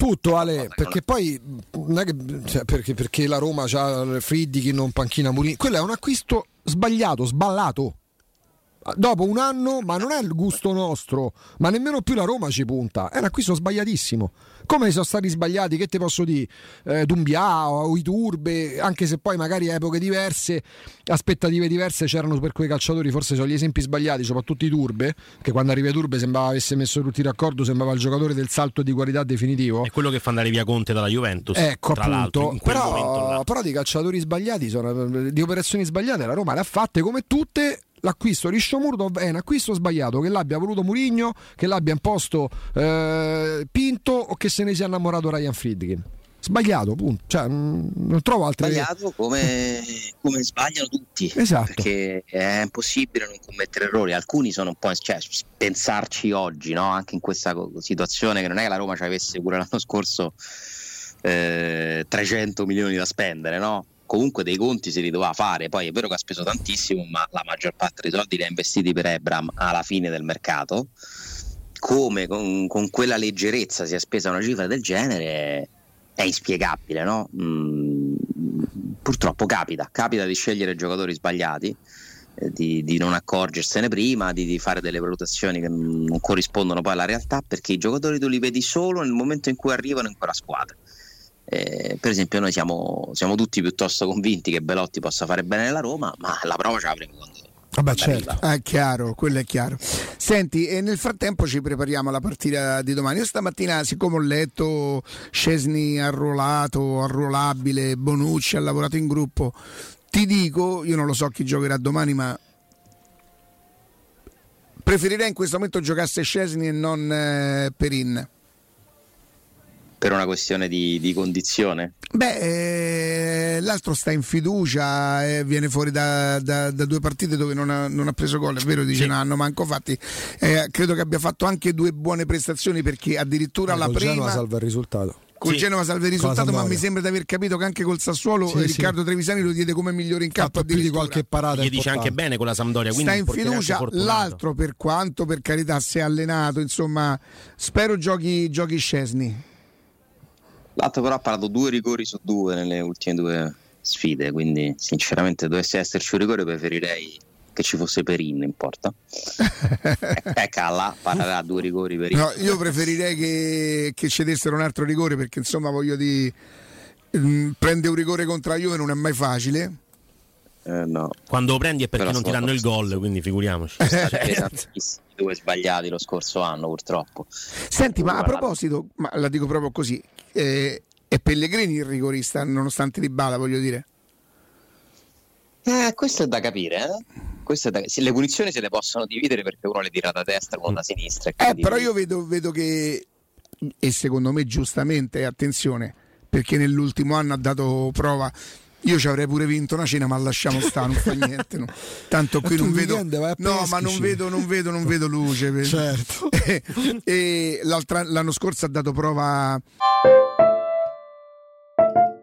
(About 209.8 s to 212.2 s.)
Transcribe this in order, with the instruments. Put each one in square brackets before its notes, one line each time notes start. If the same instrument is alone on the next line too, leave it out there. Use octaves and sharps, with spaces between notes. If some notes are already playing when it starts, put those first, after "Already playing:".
Already playing: [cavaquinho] D5 G5 C6
[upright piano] C5
E5
E5
F5